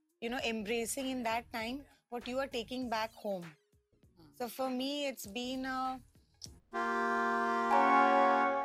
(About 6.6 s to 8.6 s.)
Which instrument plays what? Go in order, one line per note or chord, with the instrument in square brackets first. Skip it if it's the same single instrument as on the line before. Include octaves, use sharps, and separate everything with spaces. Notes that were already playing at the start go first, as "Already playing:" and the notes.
[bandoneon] A#3 F4 G4
[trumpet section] C#4 C#5 F#5 [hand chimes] G#5 A#5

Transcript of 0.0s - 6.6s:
you know, embracing in that time, what you are taking back home. So for me, it's been a